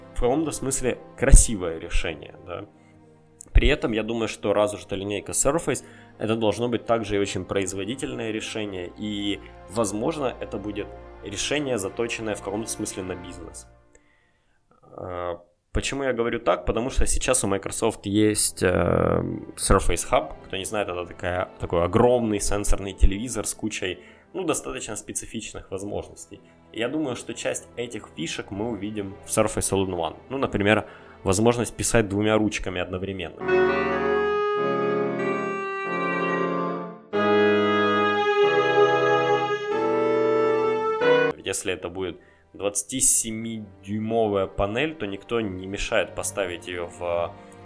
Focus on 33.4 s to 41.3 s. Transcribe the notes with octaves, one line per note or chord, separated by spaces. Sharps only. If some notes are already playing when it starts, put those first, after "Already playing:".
Already playing: D#2 C#3 F#3
F#4
G4
G#4
C3 F3 G#3 C#4
G4
C#3 F3 A3 D4
G#2 E3 G#3 G#4
C3 E3 G3
E2 B2 G3 A4
F#2 D#3 F#3 B4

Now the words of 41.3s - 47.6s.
Ведь если это будет 27-дюймовая панель, то никто не мешает поставить ее в